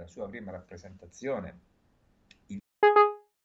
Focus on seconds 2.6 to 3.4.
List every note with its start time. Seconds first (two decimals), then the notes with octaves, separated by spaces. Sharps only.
2.83 G#4
2.96 G#4